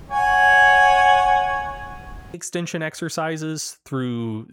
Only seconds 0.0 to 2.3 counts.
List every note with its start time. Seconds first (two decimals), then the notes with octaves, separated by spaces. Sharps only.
0.11 C#5 F#5 G#5